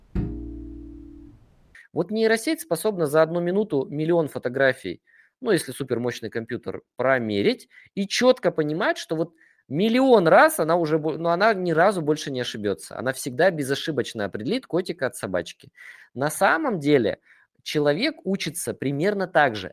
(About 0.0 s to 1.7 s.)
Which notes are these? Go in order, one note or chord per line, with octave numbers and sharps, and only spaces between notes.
A#1 E4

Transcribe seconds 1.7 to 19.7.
Вот нейросеть способна за одну минуту миллион фотографий, ну, если супермощный компьютер, промерить и четко понимать, что вот миллион раз она уже, ну, она ни разу больше не ошибется. Она всегда безошибочно определит котика от собачки. На самом деле человек учится примерно так же.